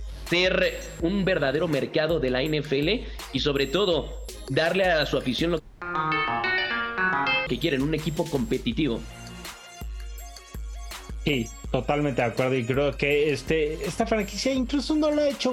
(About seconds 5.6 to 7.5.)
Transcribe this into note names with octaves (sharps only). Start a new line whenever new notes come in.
F3
D#3
A4
A#2
F#4
D5
A#3
F#3
C#3
C5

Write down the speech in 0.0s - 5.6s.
ser un verdadero mercado de la NFL y sobre todo darle a su afición lo